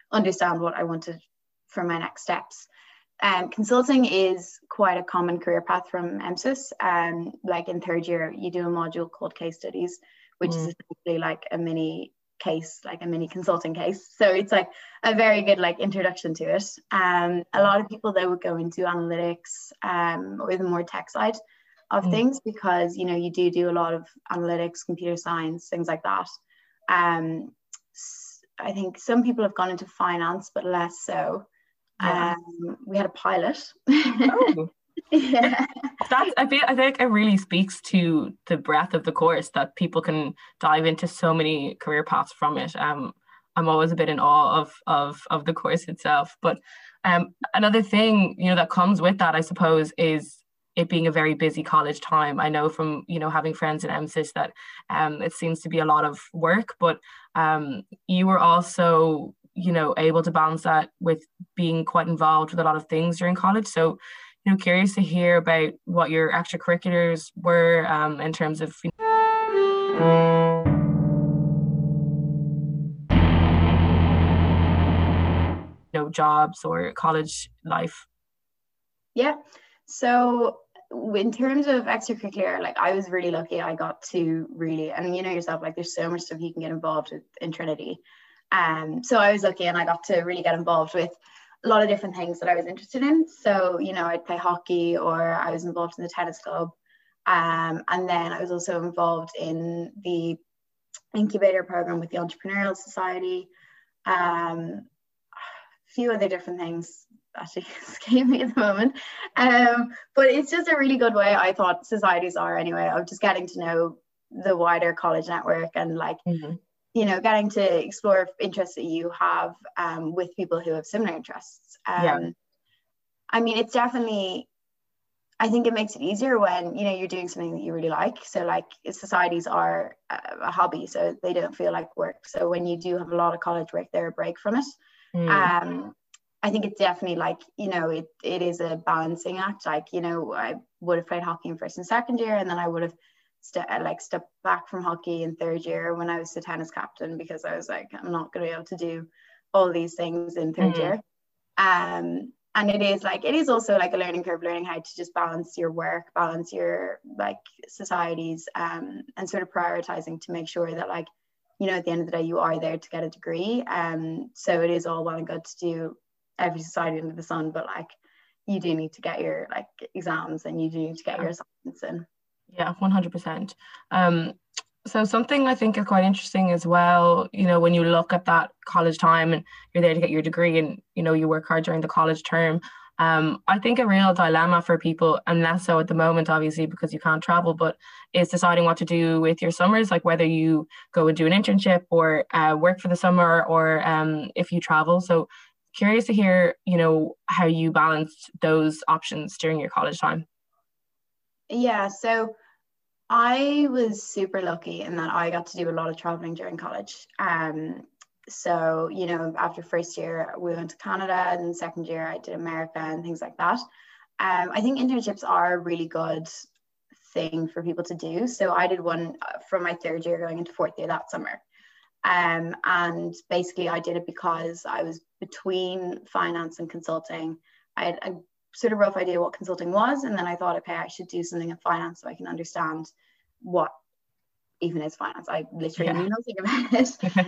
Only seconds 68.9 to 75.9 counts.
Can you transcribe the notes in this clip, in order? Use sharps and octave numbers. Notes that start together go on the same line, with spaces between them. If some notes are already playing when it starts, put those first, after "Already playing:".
A4
G4
E3
D3 E3 G#3 D4
F1 E2